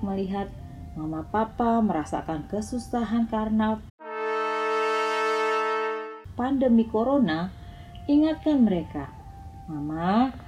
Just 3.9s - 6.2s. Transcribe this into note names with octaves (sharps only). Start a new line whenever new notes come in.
A3 D#4 A4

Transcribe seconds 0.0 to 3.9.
melihat mama papa merasakan kesusahan karena